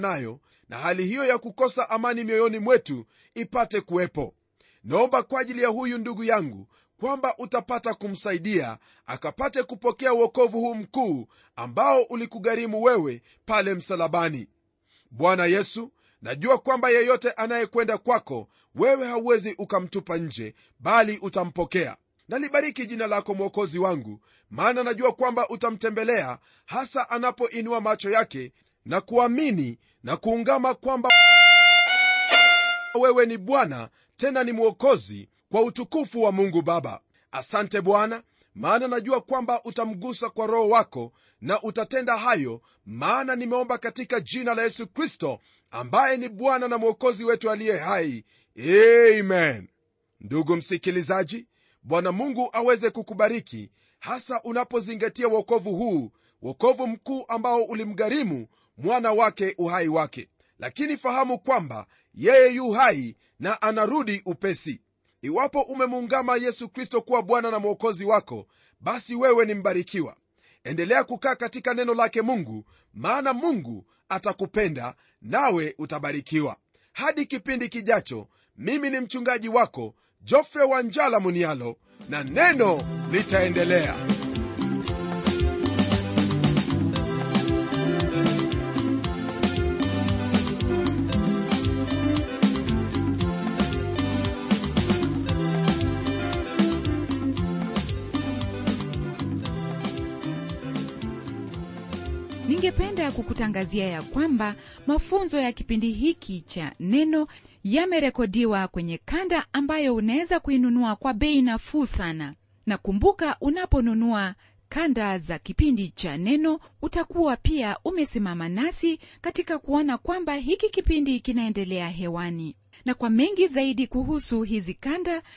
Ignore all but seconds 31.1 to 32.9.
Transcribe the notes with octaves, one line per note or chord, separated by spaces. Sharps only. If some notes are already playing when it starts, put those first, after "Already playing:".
Already playing: F5
F#5
F5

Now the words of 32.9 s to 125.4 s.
wewe ni bwana tena ni mwokozi kwa utukufu wa mungu baba. Asante bwana maana najua kwamba utamgusa kwa roho wako na utatenda hayo maana nimeomba katika jina la yesu kristo ambaye ni bwana na mwokozi wetu aliye hai. Amen. Ndugu msikilizaji bwana mungu aweze kukubariki hasa unapozingatia wokovu huu wokovu mkuu ambao ulimgharimu mwana wake uhai wake. Lakini fahamu kwamba yeye yu hai na anarudi upesi iwapo umemuungama yesu kristo kuwa bwana na mwokozi wako basi wewe ni mbarikiwa. Endelea kukaa katika neno lake mungu maana mungu atakupenda nawe utabarikiwa. Hadi kipindi kijacho mimi ni mchungaji wako jofre wanjala munialo na neno litaendelea ningependa kukutangazia ya kwamba mafunzo ya kipindi hiki cha neno yamerekodiwa kwenye kanda ambayo unaweza kuinunua kwa bei nafuu sana. Na kumbuka unaponunua kanda za kipindi cha neno utakuwa pia umesimama nasi katika kuona kwamba hiki kipindi kinaendelea hewani. Na kwa mengi zaidi kuhusu hizi kanda